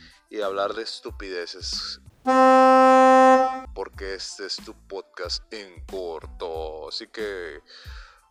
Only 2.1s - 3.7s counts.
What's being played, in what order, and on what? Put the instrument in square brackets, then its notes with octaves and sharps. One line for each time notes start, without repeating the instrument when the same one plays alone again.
[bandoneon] C4